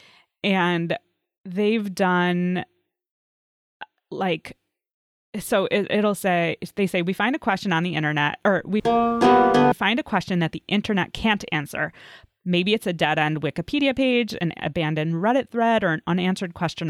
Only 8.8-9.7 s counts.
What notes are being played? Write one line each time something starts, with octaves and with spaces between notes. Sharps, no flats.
A#3
G3 A#3 B3 F4
D3 B3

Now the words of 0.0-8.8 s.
And they've done like so it, will say they say we find a question on the internet or we